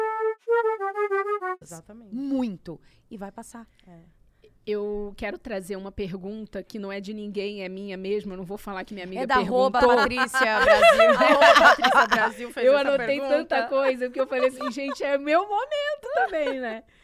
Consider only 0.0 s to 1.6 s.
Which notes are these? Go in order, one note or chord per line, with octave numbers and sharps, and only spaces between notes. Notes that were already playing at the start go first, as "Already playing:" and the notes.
Already playing: A4
A#4
A4
G4
G#4
G4
G#4
F#4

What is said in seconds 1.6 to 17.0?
Exatamente. Muito. E vai passar. É. Eu quero trazer uma pergunta que não é de ninguém, é minha mesmo. Eu não vou falar que minha amiga É da perguntou. Patrícia Brasil. Patrícia Brasil fez Eu anotei pergunta. tanta coisa, porque eu falei assim, gente, é meu momento também, né?